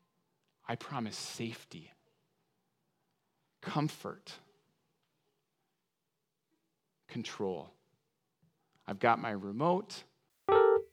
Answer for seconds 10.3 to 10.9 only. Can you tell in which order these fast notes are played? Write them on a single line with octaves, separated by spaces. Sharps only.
G4 A4 A#4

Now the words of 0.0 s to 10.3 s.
I promise safety, comfort, control. I've got my remote,